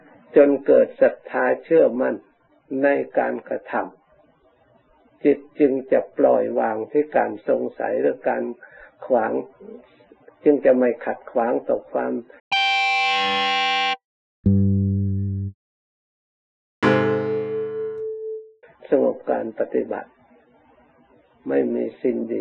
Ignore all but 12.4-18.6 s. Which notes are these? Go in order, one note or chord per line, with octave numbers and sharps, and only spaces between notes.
B4 G5
G2
G#2 C3 A4